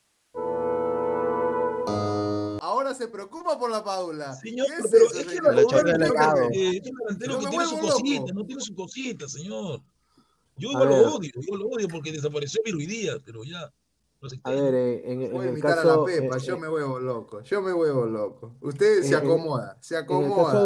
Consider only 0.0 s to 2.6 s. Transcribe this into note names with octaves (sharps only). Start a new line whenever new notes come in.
E2 A#2 A4 B4
G#2